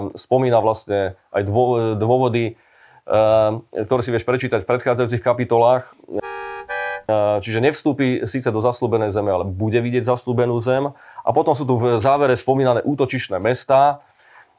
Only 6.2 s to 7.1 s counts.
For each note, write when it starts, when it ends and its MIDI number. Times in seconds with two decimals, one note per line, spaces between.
6.22 6.60 67
6.22 6.60 70
6.22 6.60 80
6.69 6.95 71
6.69 6.95 74
6.69 6.95 79
6.69 6.95 80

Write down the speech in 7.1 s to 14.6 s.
Čiže nevstúpi síce do zaslúbenej zeme, ale bude vidieť zaslúbenú zem. A potom sú tu v závere spomínané útočišné mestá, Eh,